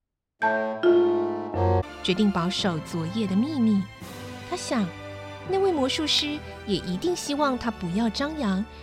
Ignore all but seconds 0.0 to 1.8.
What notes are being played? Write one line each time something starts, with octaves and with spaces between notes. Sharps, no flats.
A2 A3 A5 G6
G#2 A3 F4
F#2 F3 F#3 A#3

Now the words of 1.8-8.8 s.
决定保守昨夜的秘密。她想，那位魔术师也一定希望她不要张扬，